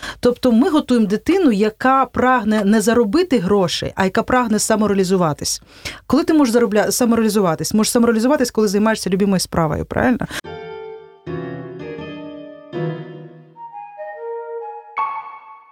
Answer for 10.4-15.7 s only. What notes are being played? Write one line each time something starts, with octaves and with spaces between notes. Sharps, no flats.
G4 A4 F5
C3 E3 C#4 F4 F#4
D4 G#4 A#4
D4 D#5
D#3 E3 F#3 B3 E4 F4
A#5
G#5
D#5
A#4
G#5
A5 C#6 C#7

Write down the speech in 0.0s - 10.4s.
Тобто, ми готуємо дитину, яка прагне не заробити гроші, а яка прагне самореалізуватись. Коли ти можеш заробляти самореалізуватись? Можеш самореалізуватись, коли займаєшся любимою справою, правильно?